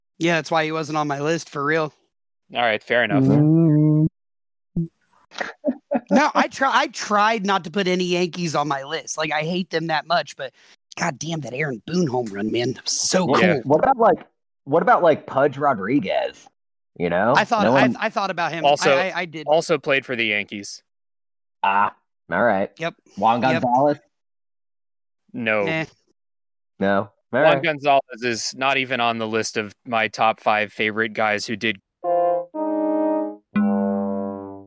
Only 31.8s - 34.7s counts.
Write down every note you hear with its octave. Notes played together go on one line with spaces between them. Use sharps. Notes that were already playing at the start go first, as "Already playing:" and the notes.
E3 F4 C5
G#3 D4 D#4
G2 G#3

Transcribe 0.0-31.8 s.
Yeah, that's why he wasn't on my list for real. All right, fair enough. Ooh. no, I try. I tried not to put any Yankees on my list. Like I hate them that much, but god damn that Aaron Boone home run, man, that was so What, cool. Yeah. what about like what about like Pudge Rodriguez? You know, I thought No one- I, I thought about him. Also- I, I, I did. Also played for the Yankees. ah, all right. Yep. Juan Yep. Gonzalez. No. Eh. No. All Juan right. Gonzalez is not even on the list of my top five favorite guys who did